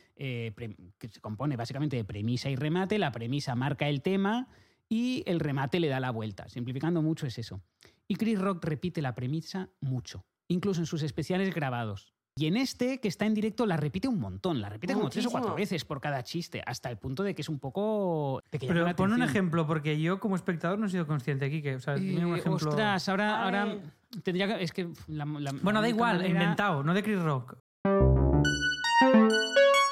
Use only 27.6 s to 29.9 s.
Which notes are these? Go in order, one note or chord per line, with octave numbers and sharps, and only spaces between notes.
G3
C2
C#2
D2
F#6
A#5
C4
A3
F#6
C#5
C#6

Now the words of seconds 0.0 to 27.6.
eh, que se compone básicamente de premisa y remate. La premisa marca el tema y el remate le da la vuelta. Simplificando mucho es eso. Y Chris Rock repite la premisa mucho, incluso en sus especiales grabados. Y en este, que está en directo, la repite un montón. La repite como tres o cuatro veces por cada chiste, hasta el punto de que es un poco... de que llama Pero la pon un atención. ejemplo, porque yo como espectador no he sido consciente aquí. Que, o sea, dime un Eh, ejemplo. ostras, ahora, A ahora ver. tendría que... Es que la- la- Bueno, la da única igual, manera- inventado, no de Chris Rock.